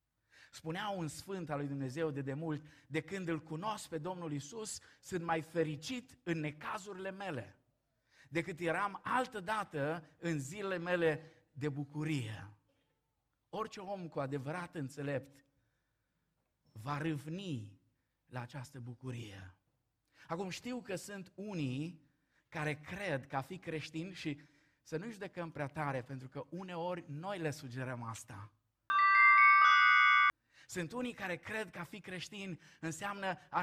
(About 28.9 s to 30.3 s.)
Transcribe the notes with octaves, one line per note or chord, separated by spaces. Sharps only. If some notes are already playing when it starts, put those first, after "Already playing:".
Already playing: D6 G6
B6
C7
C#7
D#6 F#6